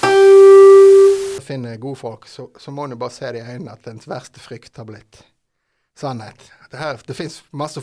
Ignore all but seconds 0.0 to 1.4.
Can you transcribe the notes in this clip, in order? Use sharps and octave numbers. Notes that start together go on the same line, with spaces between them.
G4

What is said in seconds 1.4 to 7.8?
en finner gode folk, så, så må en jo bare se det i øynene at ens verste frykt har blitt sannhet. Det, her, det fins masse